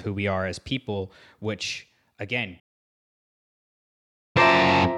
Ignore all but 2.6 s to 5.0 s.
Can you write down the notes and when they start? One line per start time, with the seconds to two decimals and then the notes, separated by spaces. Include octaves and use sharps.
4.37 F#2 F4 C5 E5 A5 A#5 D6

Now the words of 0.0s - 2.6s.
who we are as people, which again